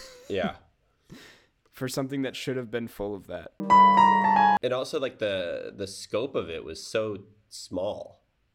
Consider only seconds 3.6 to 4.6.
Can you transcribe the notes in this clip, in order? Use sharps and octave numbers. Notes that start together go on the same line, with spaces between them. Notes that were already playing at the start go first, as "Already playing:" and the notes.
Already playing: D#3 G3
B5
A#5
A5
G#5